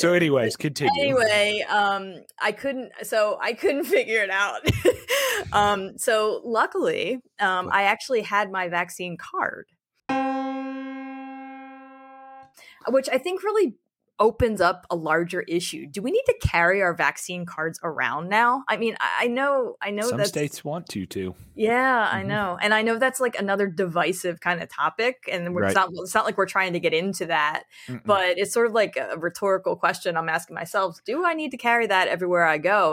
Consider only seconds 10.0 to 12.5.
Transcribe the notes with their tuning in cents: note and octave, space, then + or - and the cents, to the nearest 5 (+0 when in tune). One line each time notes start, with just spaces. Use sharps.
C4 +35 C5 +0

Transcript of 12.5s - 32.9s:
which I think really opens up a larger issue. Do we need to carry our vaccine cards around now? I mean, I, know, I know some states want to too. Yeah, mm-hmm. I know, and I know that's like another divisive kind of topic, and right. it's not it's not like we're trying to get into that, Mm-mm. but it's sort of like a rhetorical question I'm asking myself: Do I need to carry that everywhere I go?